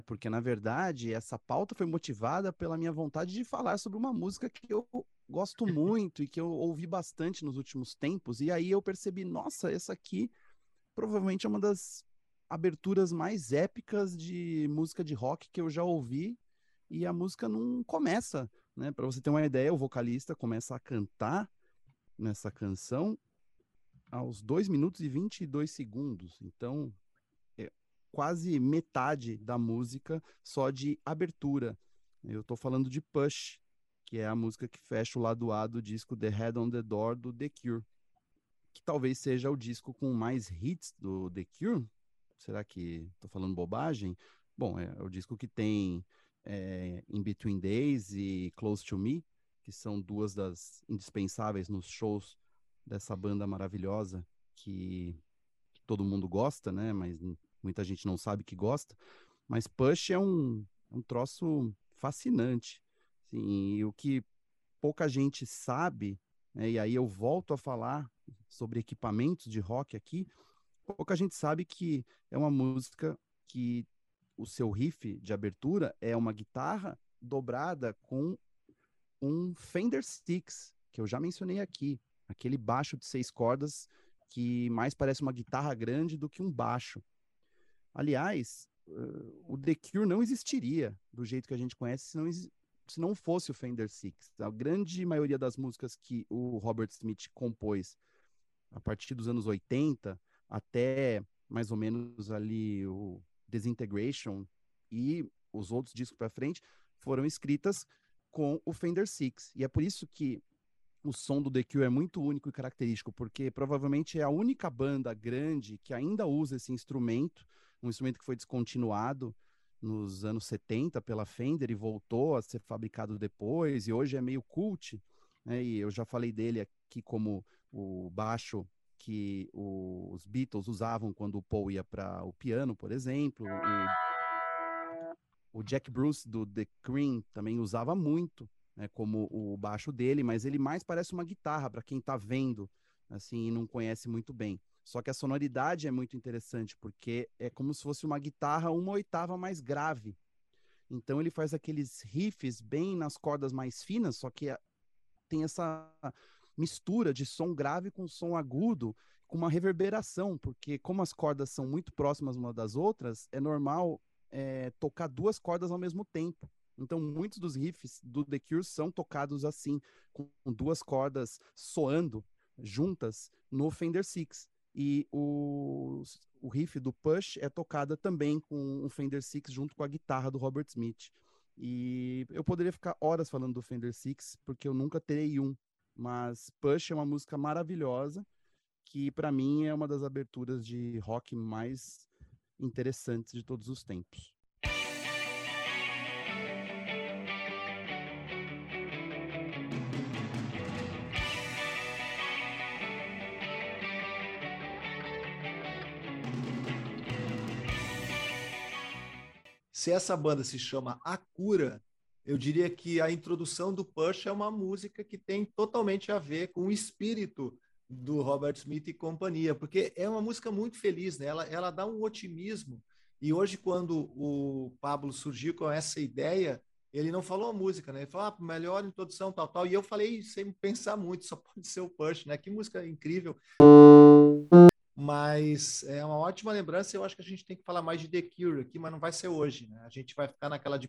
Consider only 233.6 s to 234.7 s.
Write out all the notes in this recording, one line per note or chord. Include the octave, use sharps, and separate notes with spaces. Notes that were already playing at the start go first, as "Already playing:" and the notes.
Already playing: D3
F3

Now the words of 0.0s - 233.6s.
Porque na verdade essa pauta foi motivada pela minha vontade de falar sobre uma música que eu gosto muito e que eu ouvi bastante nos últimos tempos. E aí eu percebi, nossa, essa aqui provavelmente é uma das aberturas mais épicas de música de rock que eu já ouvi e a música não começa, né? Para você ter uma ideia, o vocalista começa a cantar nessa canção aos 2 minutos e 22 segundos. Então, quase metade da música só de abertura. Eu estou falando de Push, que é a música que fecha o lado A do disco The Head on the Door do The Cure, que talvez seja o disco com mais hits do The Cure. Será que estou falando bobagem? Bom, é o disco que tem é, In Between Days e Close to Me, que são duas das indispensáveis nos shows dessa banda maravilhosa que, que todo mundo gosta, né? Mas muita gente não sabe que gosta, mas Push é um, é um troço fascinante. Assim, e o que pouca gente sabe, né, e aí eu volto a falar sobre equipamentos de rock aqui, pouca gente sabe que é uma música que o seu riff de abertura é uma guitarra dobrada com um Fender Sticks, que eu já mencionei aqui, aquele baixo de seis cordas que mais parece uma guitarra grande do que um baixo. Aliás, uh, o The Cure não existiria do jeito que a gente conhece se não, se não fosse o Fender Six. A grande maioria das músicas que o Robert Smith compôs a partir dos anos 80 até mais ou menos ali o Disintegration e os outros discos para frente foram escritas com o Fender Six. E é por isso que o som do The Cure é muito único e característico, porque provavelmente é a única banda grande que ainda usa esse instrumento, um instrumento que foi descontinuado nos anos 70 pela Fender e voltou a ser fabricado depois, e hoje é meio cult, né? E eu já falei dele aqui como o baixo que os Beatles usavam quando o Paul ia para o piano, por exemplo. O, o Jack Bruce do The Cream também usava muito né, como o baixo dele, mas ele mais parece uma guitarra para quem está vendo, assim, e não conhece muito bem. Só que a sonoridade é muito interessante, porque é como se fosse uma guitarra uma oitava mais grave. Então ele faz aqueles riffs bem nas cordas mais finas, só que tem essa mistura de som grave com som agudo, com uma reverberação, porque como as cordas são muito próximas uma das outras, é normal é, tocar duas cordas ao mesmo tempo. Então, muitos dos riffs do The Cure são tocados assim, com duas cordas soando juntas no Fender Six. E o, o riff do Push é tocada também com um Fender Six junto com a guitarra do Robert Smith. E eu poderia ficar horas falando do Fender Six, porque eu nunca terei um. Mas Push é uma música maravilhosa, que para mim é uma das aberturas de rock mais interessantes de todos os tempos. Se essa banda se chama A Cura, eu diria que a introdução do Push é uma música que tem totalmente a ver com o espírito do Robert Smith e companhia, porque é uma música muito feliz, né? ela, ela dá um otimismo. E hoje, quando o Pablo surgiu com essa ideia, ele não falou a música, né? Ele falou, ah, melhor introdução, tal, tal. E eu falei sem pensar muito, só pode ser o Push, né? Que música incrível.